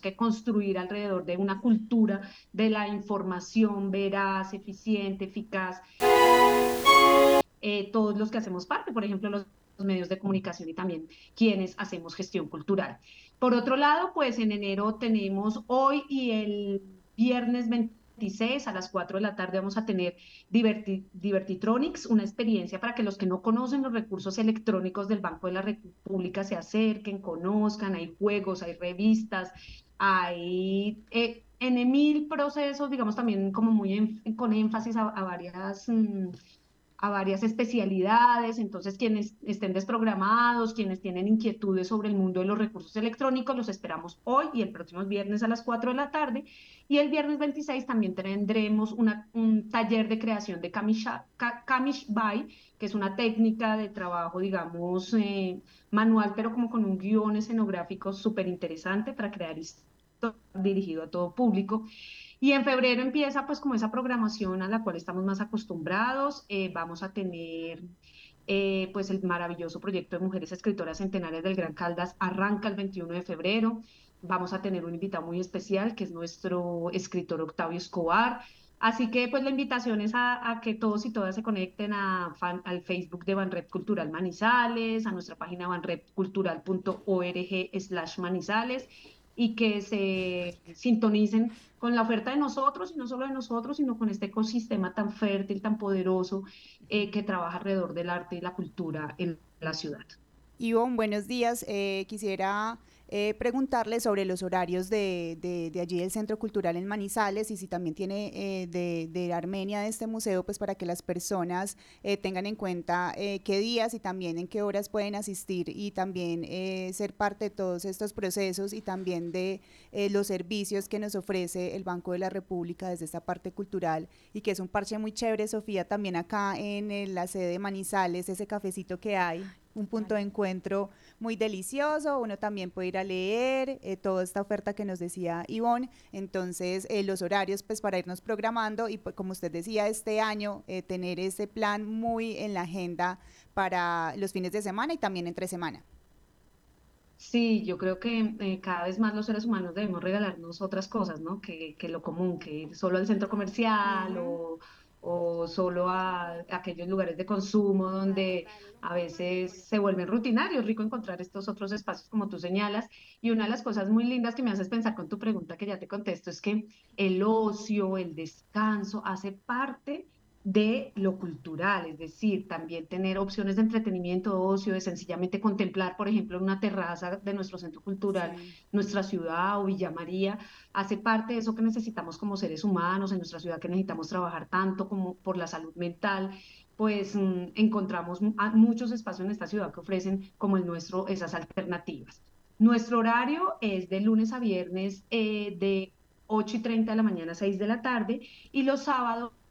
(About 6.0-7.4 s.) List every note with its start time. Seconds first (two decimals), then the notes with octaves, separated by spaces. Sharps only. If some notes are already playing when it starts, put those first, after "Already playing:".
Already playing: B3 F4 G#4
6.15 B5
6.85 C#4 F4 G#4 C#6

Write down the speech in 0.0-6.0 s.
que construir alrededor de una cultura de la información veraz, eficiente, eficaz,